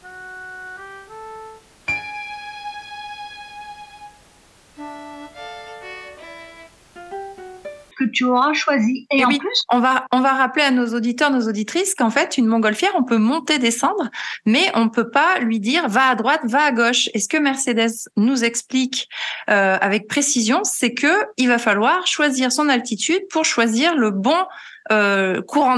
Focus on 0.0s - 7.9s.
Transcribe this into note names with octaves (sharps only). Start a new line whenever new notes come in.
F#4
G4
A4
G#5 D7
D4 E5
A4 D5 F5
F#4
E4
F4
G4
F#4
D5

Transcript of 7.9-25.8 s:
que tu auras choisie. Et, en plus, on va on va rappeler à nos auditeurs, nos auditrices qu'en fait une montgolfière, on peut monter, descendre, mais on peut pas lui dire va à droite, va à gauche. Et ce que Mercedes nous explique euh, avec précision, c'est que il va falloir choisir son altitude pour choisir le bon euh, courant